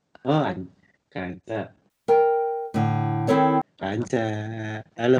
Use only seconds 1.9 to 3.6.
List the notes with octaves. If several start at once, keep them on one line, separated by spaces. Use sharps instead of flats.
A#4 G5
A2 D3
D#3 C4 E4 A4 C#5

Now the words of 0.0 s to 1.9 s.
Oh, An- Kanca.